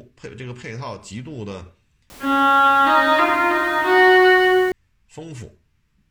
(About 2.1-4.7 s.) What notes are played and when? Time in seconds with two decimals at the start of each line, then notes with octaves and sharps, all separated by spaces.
2.22 C#4
2.87 D#4
3.19 F4
3.51 D#4
3.84 F#4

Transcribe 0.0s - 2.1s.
配这个配套极度的